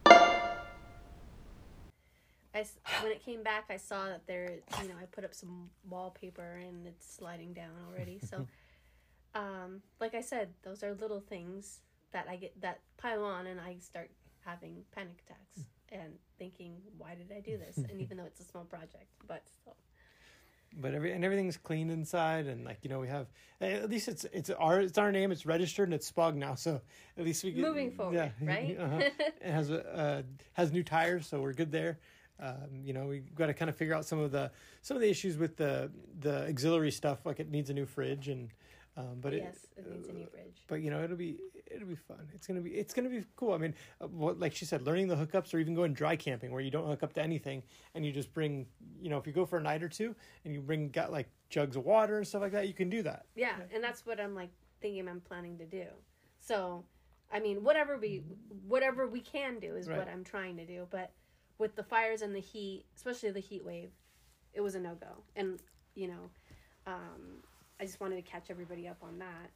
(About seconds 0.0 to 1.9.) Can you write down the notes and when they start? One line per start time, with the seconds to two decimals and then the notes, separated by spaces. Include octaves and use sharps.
0.06 D5 F5